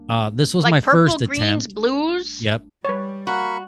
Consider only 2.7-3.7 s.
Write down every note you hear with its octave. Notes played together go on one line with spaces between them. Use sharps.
G3 B4 C#5
A#3 F#4 B5 C#6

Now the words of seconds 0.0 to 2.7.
Uh, this was like my purple, first greens, attempt. blues. Yep.